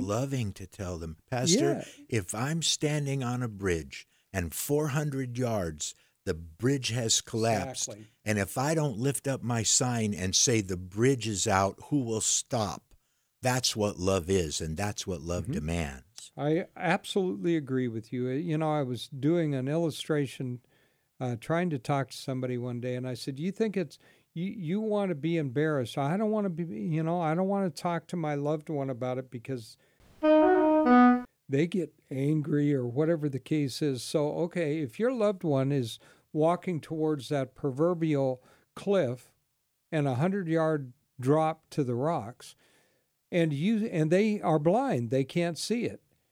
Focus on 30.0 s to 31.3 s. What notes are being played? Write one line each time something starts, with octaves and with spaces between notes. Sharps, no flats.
D#4
F#4
D#4
B3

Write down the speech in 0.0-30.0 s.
loving to tell them, Pastor, Yeah. if I'm standing on a bridge and 400 yards, the bridge has collapsed, Exactly. and if I don't lift up my sign and say the bridge is out, who will stop? That's what love is, and that's what love Mm-hmm. demands. I absolutely agree with you. You know, I was doing an illustration, uh, trying to talk to somebody one day, and I said, Do "You think it's you? You want to be embarrassed? I don't want to be. You know, I don't want to talk to my loved one about it because